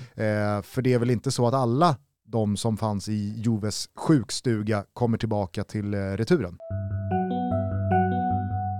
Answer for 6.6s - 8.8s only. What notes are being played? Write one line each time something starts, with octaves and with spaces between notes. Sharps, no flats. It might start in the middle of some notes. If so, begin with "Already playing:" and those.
Already playing: E5
G2
G2
F#3 F#5
B3
G2 E5
G2
F#3 F#5
B3
G2
G2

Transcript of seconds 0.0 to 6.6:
Mm. För det är väl inte så att alla de som fanns i Juves sjukstuga kommer tillbaka till returen.